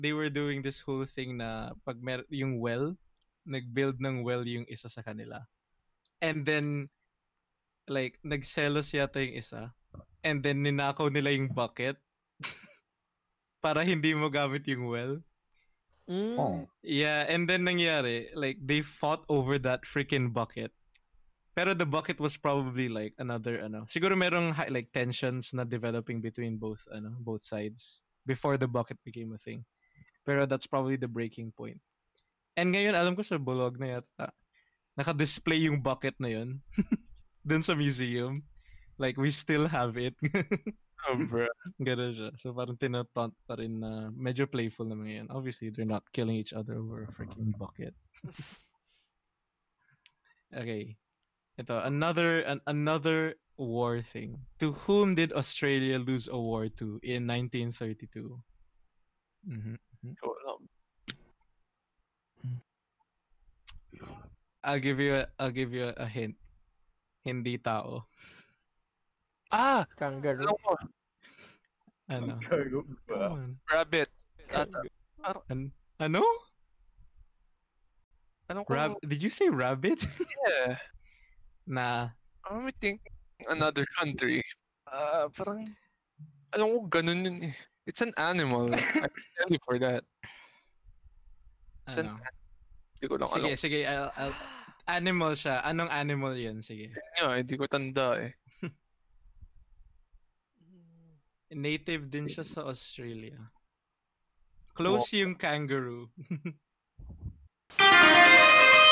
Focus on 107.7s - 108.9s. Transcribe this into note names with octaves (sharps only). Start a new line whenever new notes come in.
G4
F4
D#4
F4
C5
D#5
D#5
C5
D#5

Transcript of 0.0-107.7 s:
they were doing this whole thing na pag mer- yung well, nag-build ng well yung isa sa kanila. And then like nagselos yata yung isa. And then ninakaw nila yung bucket para hindi mo gamit yung well. Mm. Oh. Yeah, and then nangyari, like they fought over that freaking bucket. Pero the bucket was probably like another ano. Siguro merong hi- like tensions na developing between both ano, both sides before the bucket became a thing. Pero that's probably the breaking point. And ngayon alam ko sa Bulog na yata naka-display yung bucket na yun dun sa museum. Like we still have it. Oh, bro. Ganun siya. So parang tinataunt pa rin na medyo playful naman yan. Obviously, they're not killing each other over a freaking bucket. okay. Ito, another an, another war thing. To whom did Australia lose a war to in 1932? Mhm, mhm. I'll give you a, I'll give you a hint. Hindi tao. Ah! Kangaroo. Alam ko. Ano? Come on. Rabbit. An- ano? Ko. Rab- did you say rabbit? Yeah. na Let me think another country. Ah, parang, alam ko, ganun yun eh. It's an animal. I can tell you for that. It's an, ano? hindi ko lang Sige, alam. sige. I'll, I'll, animal siya. Anong animal yun? Sige. Yeah, hindi ko tanda eh. Native din siya sa Australia. Close yung kangaroo.